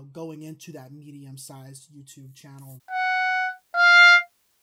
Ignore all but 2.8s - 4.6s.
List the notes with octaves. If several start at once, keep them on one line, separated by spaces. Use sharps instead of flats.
F#5
F5